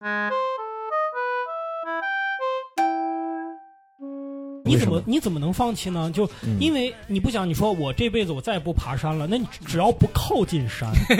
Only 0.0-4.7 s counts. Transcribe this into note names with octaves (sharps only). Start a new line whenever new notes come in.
G#3
C5
A4
D#5
B4
E5
E4
G5
C5
E4 G5
C#4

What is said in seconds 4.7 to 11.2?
你怎么？么你怎么能放弃呢？就嗯因为你不想，你说我这辈子我再也不爬山了，那你只要不靠近山，